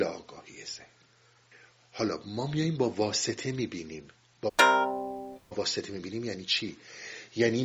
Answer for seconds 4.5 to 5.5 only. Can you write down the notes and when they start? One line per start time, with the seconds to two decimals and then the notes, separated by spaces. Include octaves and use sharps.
4.59 C3 G3 C4 A#4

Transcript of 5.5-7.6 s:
واسطه می‌بینیم یعنی چی؟ یعنی